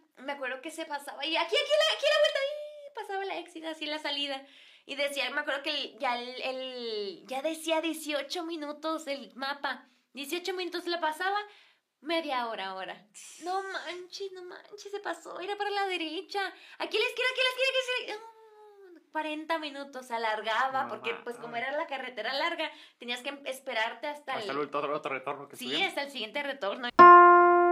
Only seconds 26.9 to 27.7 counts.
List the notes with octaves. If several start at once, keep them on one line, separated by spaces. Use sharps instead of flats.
F4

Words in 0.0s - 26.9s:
Me acuerdo que se pasaba y aquí, aquí, la, aquí la vuelta, y pasaba la exit, así la salida. Y decía, me acuerdo que ya el, el- ya decía 18 minutos el mapa. 18 minutos la pasaba, media hora ahora. No manches, no manches, se pasó, era para la derecha. Aquí a la izquierda, aquí a la izquierda, aquí izquierda. No, 40 minutos se alargaba No porque pues como era la carretera larga, tenías que esperarte hasta, Hasta el... el otro, otro retorno que Sí, hasta el siguiente retorno.